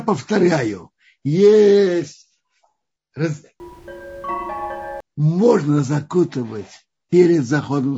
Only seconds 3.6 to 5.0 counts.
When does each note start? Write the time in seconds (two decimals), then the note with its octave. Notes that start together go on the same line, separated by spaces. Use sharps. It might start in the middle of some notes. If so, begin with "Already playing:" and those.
Already playing: F4
3.88 C#5
4.24 C#6
4.28 F4 F5 A#5
4.49 D#5 G#5
4.70 C#5 D#5